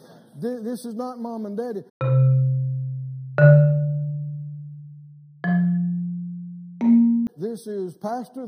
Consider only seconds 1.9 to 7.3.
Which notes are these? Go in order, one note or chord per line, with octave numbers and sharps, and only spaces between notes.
C3
D3
F3
A#3